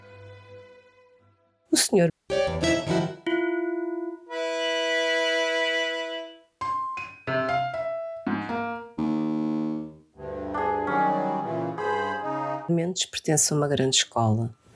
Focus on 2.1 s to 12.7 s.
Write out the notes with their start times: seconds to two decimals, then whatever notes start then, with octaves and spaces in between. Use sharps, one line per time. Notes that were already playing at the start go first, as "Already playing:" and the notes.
2.30 G4 C#5 D5
2.47 E2
2.61 F2 B2 D#4 E4 F#4 E5
2.73 C#3
2.87 D#3 F3 G3 E4 F#4
3.27 E4 F4
4.29 E4 B4
6.61 C6
6.97 D#7
7.27 C3
7.49 F5
7.74 E5
8.27 G#2
8.49 A#3
8.98 D#2
10.15 D2 G2
10.54 D4 G#4
10.87 D#3 F#3 G3 C#4
11.42 A#2 C#3 E3
11.78 G2 G#4 C5 B5
12.22 C#3 D#4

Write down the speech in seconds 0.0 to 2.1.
O Sr.